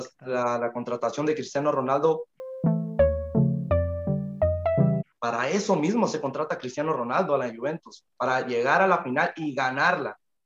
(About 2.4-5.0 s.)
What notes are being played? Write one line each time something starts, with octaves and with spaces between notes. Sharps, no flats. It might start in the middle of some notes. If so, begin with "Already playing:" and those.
Already playing: C5
E3 A3
D#2 C#5
C#3 F3 A3
F2 D5
D3 G3
F2 D#5
E5
C#3 E3 G3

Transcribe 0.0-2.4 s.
la, la contratación de Cristiano Ronaldo,